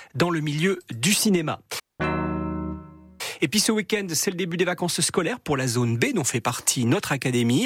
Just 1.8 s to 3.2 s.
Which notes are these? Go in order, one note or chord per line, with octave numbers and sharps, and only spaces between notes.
D#2 F#3 D#4 C6 E6